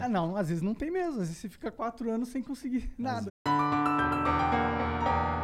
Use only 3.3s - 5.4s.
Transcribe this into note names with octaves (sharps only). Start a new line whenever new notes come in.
D3 B5
D6
D3 D6
E6
E1 G6
E6
E2 D6
G5
A#3 F#5
E2
A#5
E2 G5